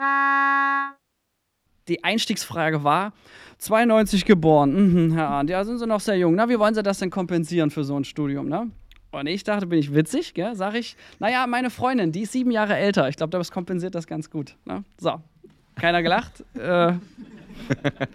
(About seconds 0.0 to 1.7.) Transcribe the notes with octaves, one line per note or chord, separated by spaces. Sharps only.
C#4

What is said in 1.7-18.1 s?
die Einstiegsfrage war, 92 geboren, mhm, Herr Arndt, ja, sind Sie noch sehr jung. Na, wie wollen Sie das denn kompensieren für so ein Studium, ne? Und ich dachte, bin ich witzig, gell? Sag ich, naja, meine Freundin, die ist sieben Jahre älter. Ich glaube, das kompensiert das ganz gut. Ne? So, keiner gelacht. äh,